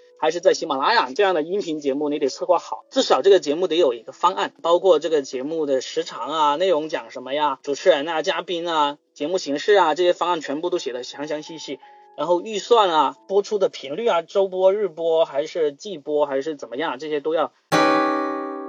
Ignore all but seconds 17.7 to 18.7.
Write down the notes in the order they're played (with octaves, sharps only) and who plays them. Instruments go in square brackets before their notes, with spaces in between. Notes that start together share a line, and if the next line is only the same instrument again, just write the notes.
[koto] C#4 D#4 G4 B4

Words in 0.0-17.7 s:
还是在喜马拉雅这样的音频节目，你得策划好，至少这个节目得有一个方案，包括这个节目的时长啊、内容讲什么呀、主持人啊、嘉宾啊、节目形式啊这些方案全部都写的详详细细。然后预算啊、播出的频率啊、周播、日播还是季播还是怎么样，这些都要